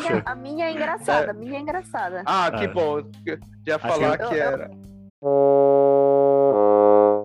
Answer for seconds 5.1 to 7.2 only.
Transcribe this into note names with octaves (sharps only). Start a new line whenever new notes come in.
C#3
G#2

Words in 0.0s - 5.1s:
minha, a minha é engraçada, a minha é engraçada. Ah, que Ah. bom. Já falar que- que era.